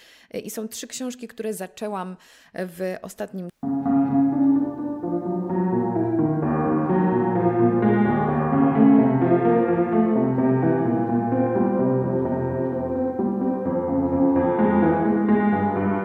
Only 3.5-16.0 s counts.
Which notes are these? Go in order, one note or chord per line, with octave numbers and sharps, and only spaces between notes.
C#3
C#3
C#3
D4
D4
D4
F3
F#3
F#3
A#2
E4
D#3
D#2
D#3
F#3
A#2
F3
A#2
G#3
D#2
D#2
C#3
A3
C3
F3
A#3
F3
A3
C3
C3
E3
A#2
A#2
C4
G3
C3
F2
C3
F2
C4
C4
G3
C4
F2
C#3
F2
F2
G#3
E3
G#3
G#3
G2
G2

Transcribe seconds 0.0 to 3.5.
E, I są trzy książki, które zaczęłam w ostatnim